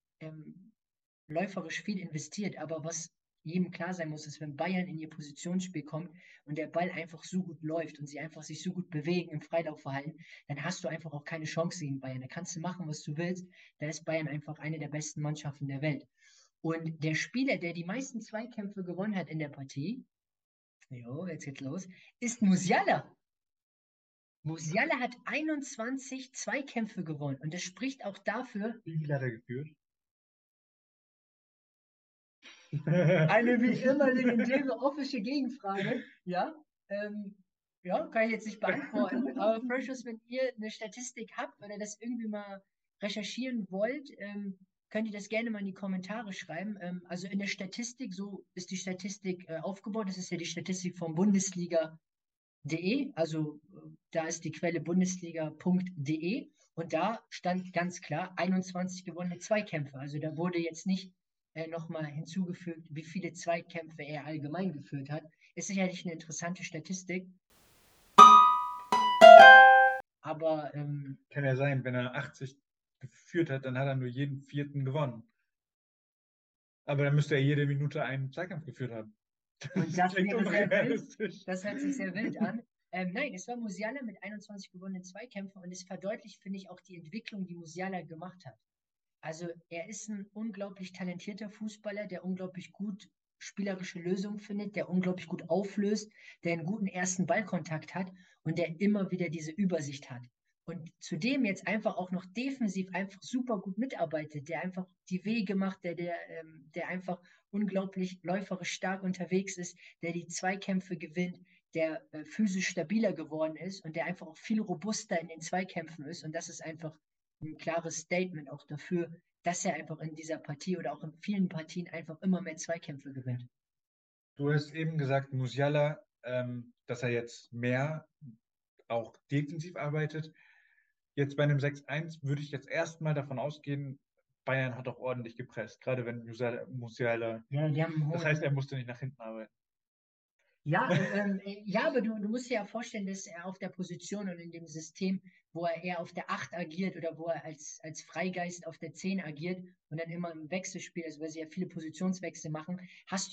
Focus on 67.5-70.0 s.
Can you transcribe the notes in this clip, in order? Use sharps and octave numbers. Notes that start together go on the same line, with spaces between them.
B5 D6 D#6
B5
E5 F5
C5 G5 G#5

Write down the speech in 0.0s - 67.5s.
ähm, läuferisch viel investiert, aber was jedem klar sein muss, ist, wenn Bayern in ihr Positionsspiel kommt und der Ball einfach so gut läuft und sie einfach sich so gut bewegen im Freilaufverhalten, dann hast du einfach auch keine Chance gegen Bayern. Da kannst du machen, was du willst. Da ist Bayern einfach eine der besten Mannschaften der Welt. Und der Spieler, der die meisten Zweikämpfe gewonnen hat in der Partie, jo, jetzt geht's los, ist Musiala. Musiala hat 21 Zweikämpfe gewonnen und das spricht auch dafür. Wie viel hat er geführt? Eine wie immer legendäre offische Gegenfrage. Ja, ähm, ja, kann ich jetzt nicht beantworten. Aber Precious, wenn ihr eine Statistik habt oder das irgendwie mal recherchieren wollt, ähm, könnt ihr das gerne mal in die Kommentare schreiben. Ähm, also in der Statistik, so ist die Statistik äh, aufgebaut. Das ist ja die Statistik vom Bundesliga.de. Also äh, da ist die Quelle bundesliga.de und da stand ganz klar 21 gewonnene Zweikämpfe. Also da wurde jetzt nicht äh, nochmal hinzugefügt, wie viele Zweikämpfe er allgemein geführt hat. Ist sicherlich eine interessante Statistik,